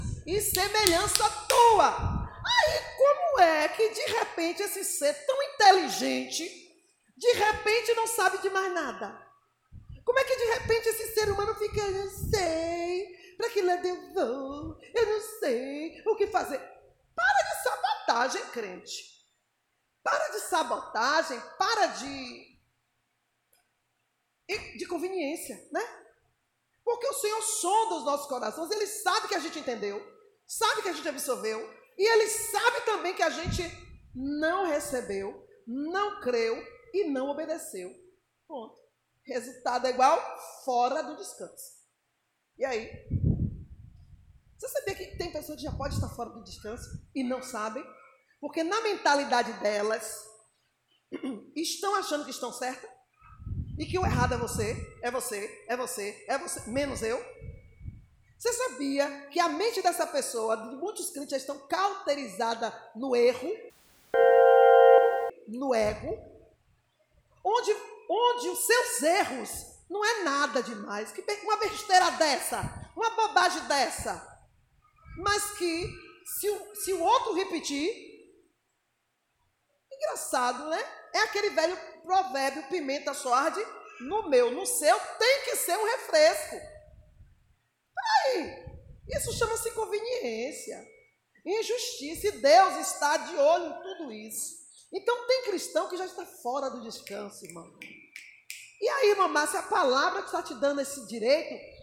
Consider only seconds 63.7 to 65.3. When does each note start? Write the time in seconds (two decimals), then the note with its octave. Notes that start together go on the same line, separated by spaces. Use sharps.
64.14 A#4 C5 F5 G5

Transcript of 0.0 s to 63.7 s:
e semelhança tua. Aí como é que de repente esse ser tão inteligente, de repente não sabe de mais nada? Como é que de repente esse ser humano fica, eu não sei, para que lado eu vou, eu não sei o que fazer. Para de sabotagem, crente. Para de sabotagem, para de de conveniência, né? Porque o Senhor sonda os nossos corações, Ele sabe que a gente entendeu, sabe que a gente absorveu, e Ele sabe também que a gente não recebeu, não creu e não obedeceu. Ponto. Resultado é igual fora do descanso. E aí? Você sabia que tem pessoas que já podem estar fora do descanso e não sabem? Porque na mentalidade delas, estão achando que estão certas e que o errado é você, é você, é você, é você, menos eu. Você sabia que a mente dessa pessoa, de muitos crentes, estão cauterizadas no erro,